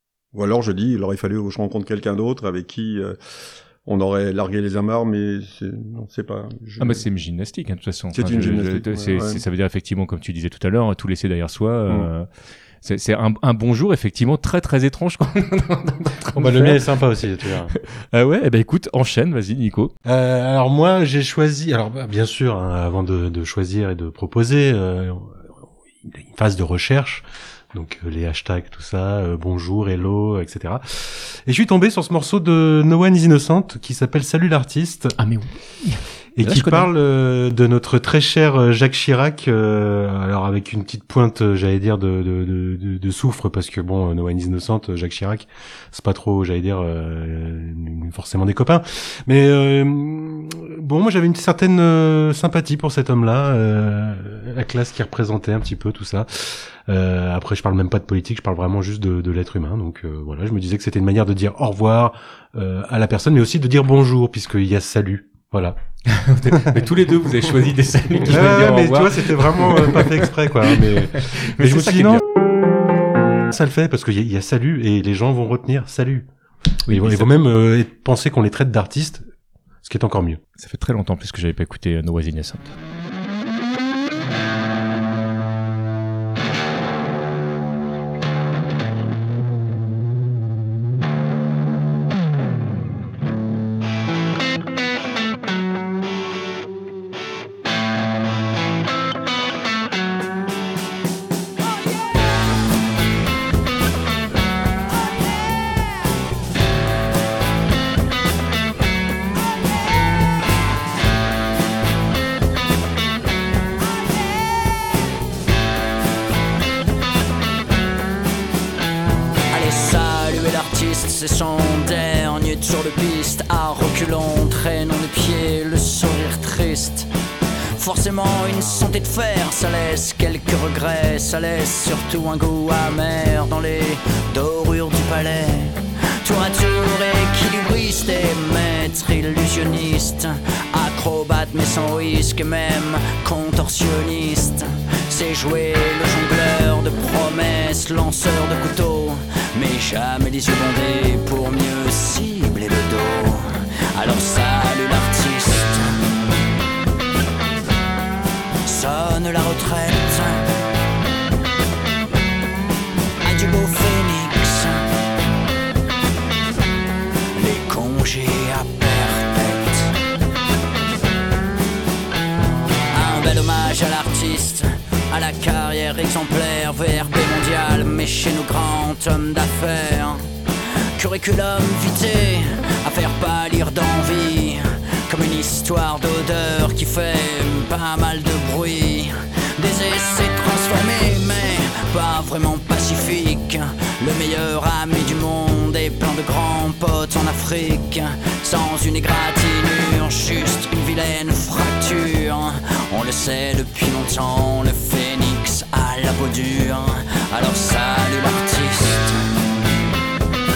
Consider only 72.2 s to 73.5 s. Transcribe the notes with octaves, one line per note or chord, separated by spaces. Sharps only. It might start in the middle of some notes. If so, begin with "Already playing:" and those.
Already playing: G#4
G3
F3
F3
A#2